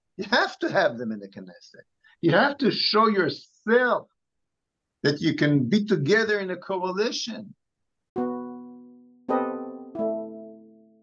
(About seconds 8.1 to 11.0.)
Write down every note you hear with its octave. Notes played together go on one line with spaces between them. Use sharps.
B3 F#4
B3 C4 G4 A4 B4 D#5
A3 E4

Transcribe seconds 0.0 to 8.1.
You have to have them in the Knesset. You have to show yourself that you can be together in a coalition